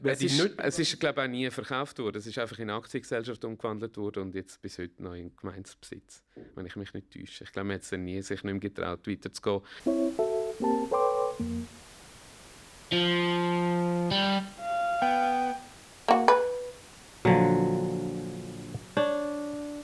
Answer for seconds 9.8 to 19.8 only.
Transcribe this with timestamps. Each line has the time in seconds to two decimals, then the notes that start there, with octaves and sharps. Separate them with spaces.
9.86 C4 E4 C#5
10.19 F#4 A4 E5
10.60 A#3 C4 G4 A#4 A5
10.91 A4 B4 C#5 G5 C6 D6
11.40 F2 A#3
12.93 F3
14.11 G3
14.61 F5
15.02 B3 G5
16.08 A#3 F#4
16.28 B4
17.25 A#1 D3 F3 F#3
18.97 D4 C#5